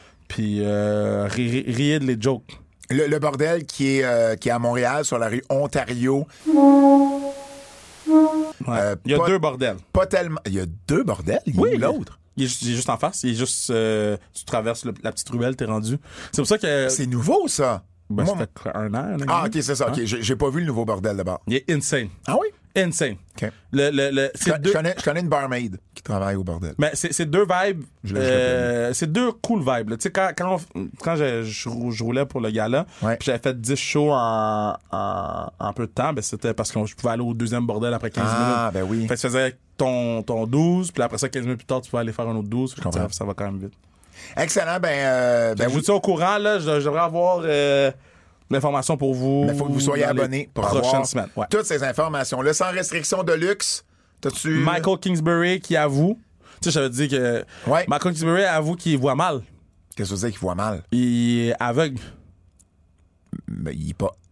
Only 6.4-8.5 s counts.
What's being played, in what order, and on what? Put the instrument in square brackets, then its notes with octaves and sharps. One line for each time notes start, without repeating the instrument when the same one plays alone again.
[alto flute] D#4
C#4
D#4